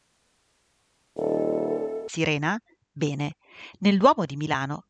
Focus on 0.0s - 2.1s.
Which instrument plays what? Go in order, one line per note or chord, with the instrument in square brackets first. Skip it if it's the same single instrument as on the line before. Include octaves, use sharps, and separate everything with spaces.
[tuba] D#1 [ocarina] A4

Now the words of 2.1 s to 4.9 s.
sirena? Bene, nel Duomo di Milano